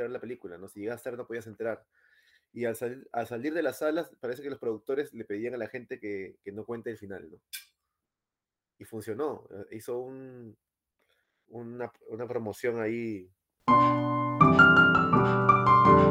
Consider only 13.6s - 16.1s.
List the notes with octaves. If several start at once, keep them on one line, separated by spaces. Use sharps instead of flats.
B2 B3 D4 C6
F2 E3 G3 C4 D6
F6
F6
E6
B2 G3 B3 D6
D6
C6
F2 D3 G3 D4 C6